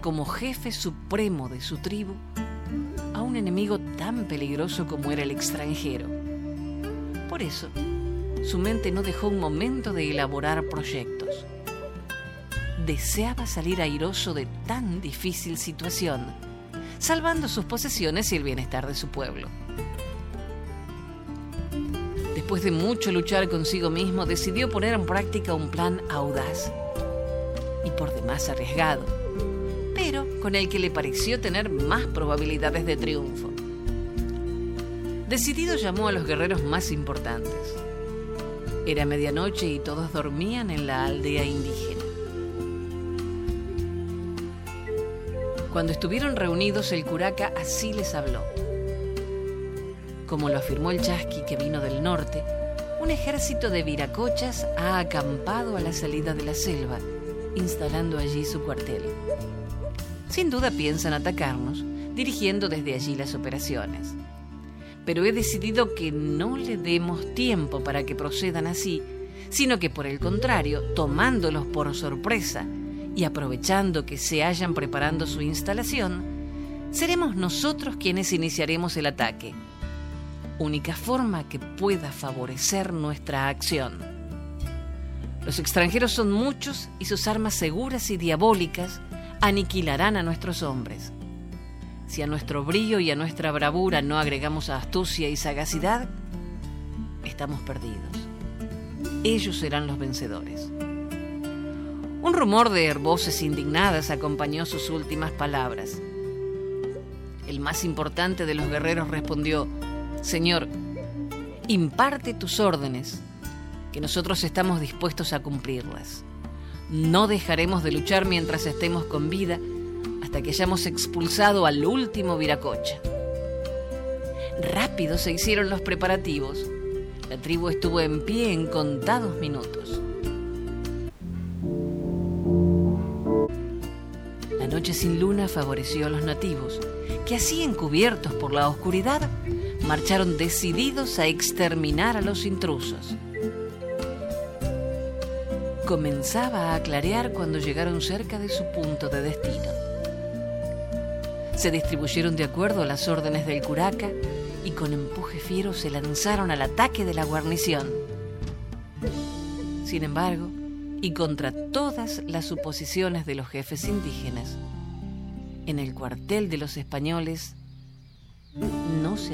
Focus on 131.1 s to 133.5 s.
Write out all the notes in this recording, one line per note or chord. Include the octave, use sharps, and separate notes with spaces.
F1
F2 D3 F3
F1
F2 D3 F3
D2
D3 A3 E4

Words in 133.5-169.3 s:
La noche sin luna favoreció a los nativos, que así encubiertos por la oscuridad, marcharon decididos a exterminar a los intrusos. Comenzaba a clarear cuando llegaron cerca de su punto de destino. Se distribuyeron de acuerdo a las órdenes del curaca y con empuje fiero se lanzaron al ataque de la guarnición. Sin embargo, y contra todas las suposiciones de los jefes indígenas, en el cuartel de los españoles no se